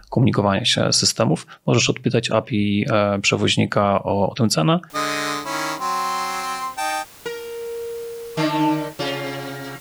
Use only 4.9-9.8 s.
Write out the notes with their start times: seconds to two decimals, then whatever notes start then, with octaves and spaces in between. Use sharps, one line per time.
4.95 D3 G#3 D#5
5.46 D#3 C#4 E4
5.80 F#3 C4 C6
6.78 D#4 G5 A5
7.26 A#4
8.37 D3 D#3 D4
8.99 C3 F4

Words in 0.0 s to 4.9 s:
komunikowania się systemów. Możesz odpytać API e, przewoźnika o, o tę cenę